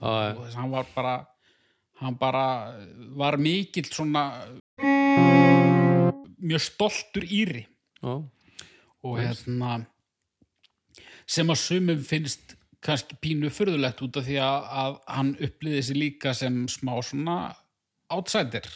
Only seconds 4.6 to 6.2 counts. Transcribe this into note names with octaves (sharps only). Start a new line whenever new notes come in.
C#4
C3 F3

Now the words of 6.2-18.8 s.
mjög stoltur íri. Já, og hérna sem að sumum finnst kannski pínu furðulegt út af því að, að hann upplýði sig líka sem smá svona outsider.